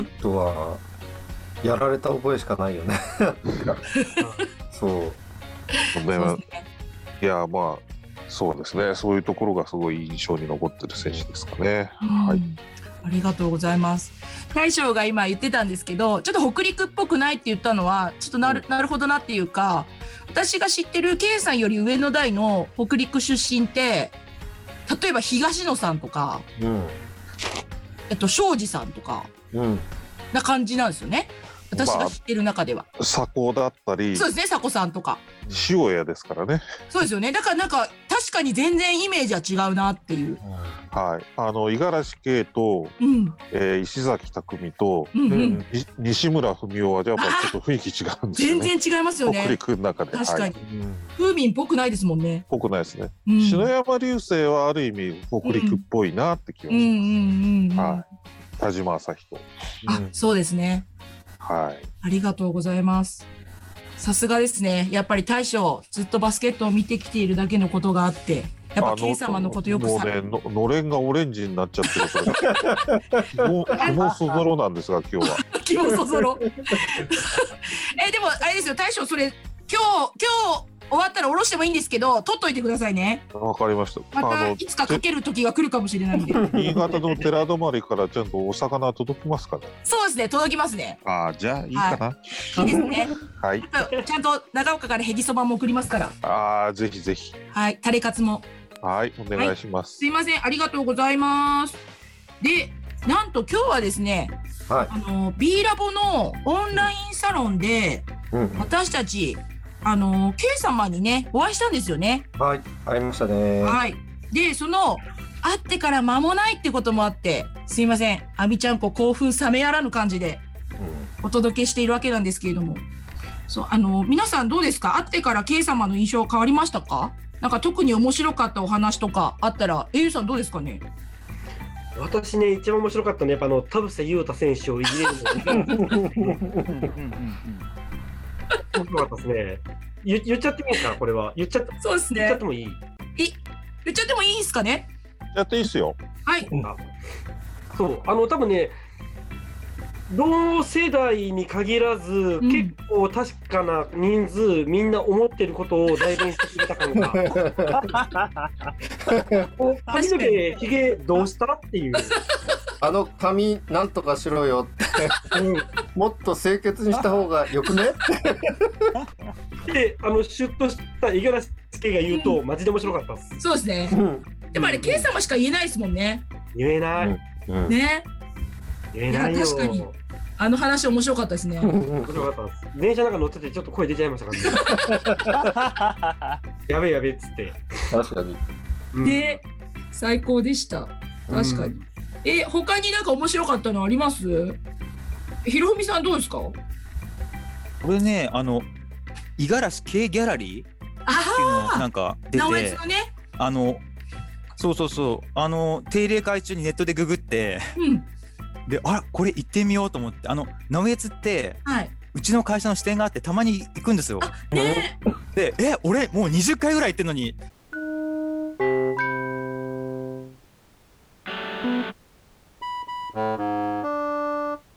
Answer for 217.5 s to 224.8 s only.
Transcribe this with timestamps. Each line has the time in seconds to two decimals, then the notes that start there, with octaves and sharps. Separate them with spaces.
217.73 D#4 F#6
218.60 C3 G4 G#5 B6
218.97 C3 B5 G6 C#7
221.28 F#3 G3 A3
221.64 B3
222.62 B5
222.88 B5
223.14 A2
223.37 G#2
223.83 D4